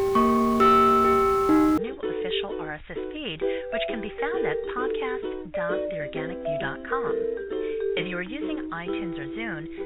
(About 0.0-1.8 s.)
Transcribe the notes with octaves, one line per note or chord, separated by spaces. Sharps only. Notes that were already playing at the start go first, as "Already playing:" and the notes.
Already playing: G4
A#3 C#6
G4 E6
G4
D#4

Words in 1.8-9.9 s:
new official RSS feed, which can be found at podcast.theorganicview.com. If you are using iTunes or Zune,